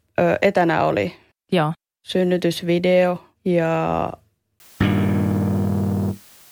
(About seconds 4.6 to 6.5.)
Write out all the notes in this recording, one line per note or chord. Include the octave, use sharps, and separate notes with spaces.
G2 A#2 D#3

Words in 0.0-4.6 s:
etänä oli Joo, synnytysvideo ja